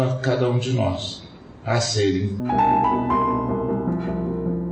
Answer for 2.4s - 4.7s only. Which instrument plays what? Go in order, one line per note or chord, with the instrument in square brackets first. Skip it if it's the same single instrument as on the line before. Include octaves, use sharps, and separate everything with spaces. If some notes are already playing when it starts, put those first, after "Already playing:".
Already playing: [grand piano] B2
C2 G#5
A5
C2
B5
B2
C2 C6
B2
C2
C2
F3
C2
C2
F3